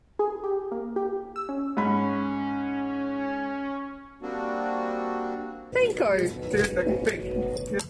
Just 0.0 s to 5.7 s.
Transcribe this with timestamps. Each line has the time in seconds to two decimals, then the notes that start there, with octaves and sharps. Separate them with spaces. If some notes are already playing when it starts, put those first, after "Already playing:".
0.19 G#4
0.44 G4
0.72 A#3
0.96 G4
1.36 E6
1.49 C#4
1.77 G#2 C#4 B5
4.22 G3 A#3 C4 D4 F#4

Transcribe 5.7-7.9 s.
think, or? Tastes like a pig. Tastes